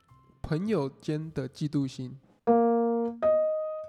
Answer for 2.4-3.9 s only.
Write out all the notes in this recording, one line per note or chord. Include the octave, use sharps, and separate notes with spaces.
A#3
D#5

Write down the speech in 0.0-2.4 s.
朋友间的嫉妒心，